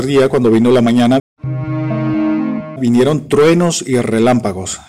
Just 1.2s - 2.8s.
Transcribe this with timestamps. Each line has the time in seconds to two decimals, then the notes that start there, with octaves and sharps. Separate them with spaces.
1.43 C3 D#3
1.67 C3
1.90 A3
2.14 A3
2.38 C4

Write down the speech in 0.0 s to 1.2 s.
día, cuando vino la mañana,